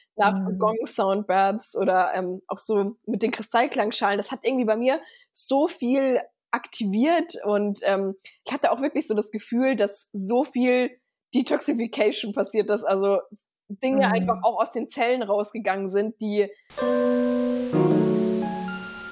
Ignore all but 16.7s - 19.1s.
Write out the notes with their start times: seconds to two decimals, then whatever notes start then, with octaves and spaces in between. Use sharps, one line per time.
16.78 B3 B4 C5 D5
17.73 D#3 F#3 D#4 F4 F#4
17.90 F#3 A3
18.42 G#5
18.68 F6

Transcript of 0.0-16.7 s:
nach mhm. so Gong-Soundbirds oder ähm, auch so mit den Kristallklangschalen. Das hat irgendwie bei mir so viel aktiviert und ähm, ich hatte auch wirklich so das Gefühl, dass so viel Detoxification passiert ist, also Dinge mhm. einfach auch aus den Zellen rausgegangen sind, die,